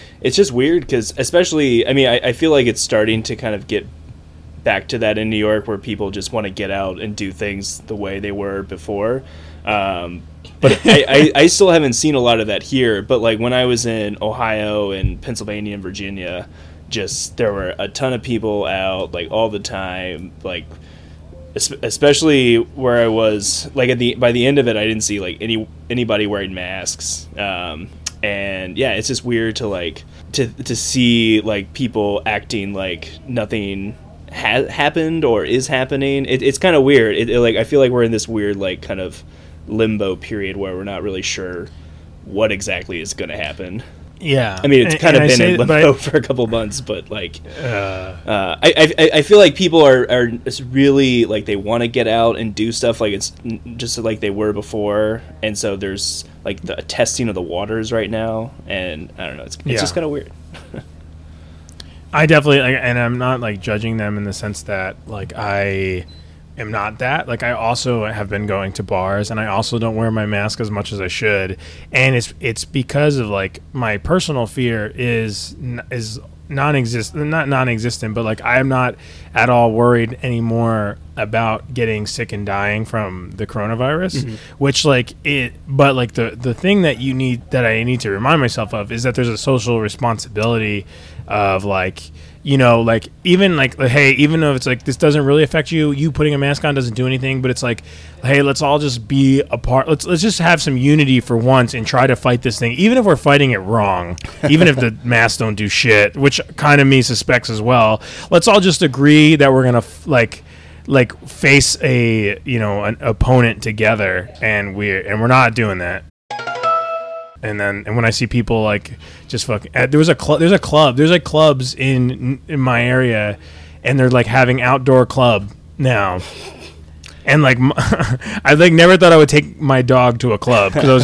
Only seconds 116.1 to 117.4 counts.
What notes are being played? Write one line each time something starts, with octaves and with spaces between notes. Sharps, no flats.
G#5
A#4
F5
B4
E5